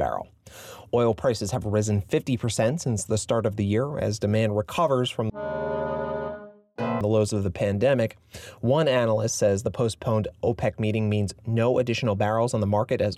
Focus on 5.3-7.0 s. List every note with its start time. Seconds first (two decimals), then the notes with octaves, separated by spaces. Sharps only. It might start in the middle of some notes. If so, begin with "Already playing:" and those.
5.32 D#2 C#3 G#3 D4
6.78 A#2 C#3 F3 B3 C#4 B4 C5 E5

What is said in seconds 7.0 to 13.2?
the lows of the pandemic. One analyst says the postponed OPEC meeting means no additional barrels on the market as